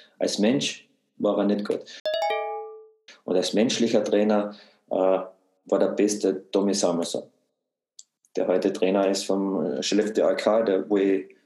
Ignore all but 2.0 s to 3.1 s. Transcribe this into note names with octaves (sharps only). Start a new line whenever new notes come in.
D#5
E5
G#5
A4